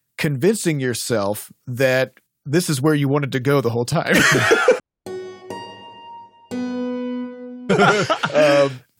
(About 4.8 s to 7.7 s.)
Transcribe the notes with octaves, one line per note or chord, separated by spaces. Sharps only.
F#4
A#5
B3